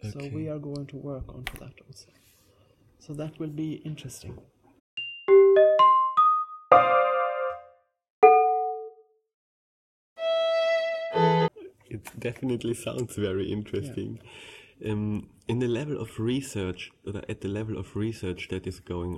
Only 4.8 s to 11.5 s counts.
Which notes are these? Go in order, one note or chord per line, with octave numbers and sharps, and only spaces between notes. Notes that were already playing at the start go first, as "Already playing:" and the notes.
F7
G4
D#5
C6
D#6
C5 D5 F5 D6 D#6
A4 F#5
E5
E3 G#4 A4 B4